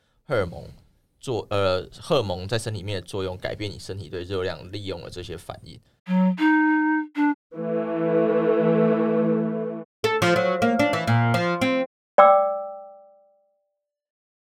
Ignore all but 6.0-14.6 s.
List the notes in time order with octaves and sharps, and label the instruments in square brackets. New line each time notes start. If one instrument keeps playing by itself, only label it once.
[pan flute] F#3
D#4
D4
[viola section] E3 A3
[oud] A4
F3
F#3
A#3
D4
E3
A#2
F3
C4
[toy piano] D5 G5 D6 E6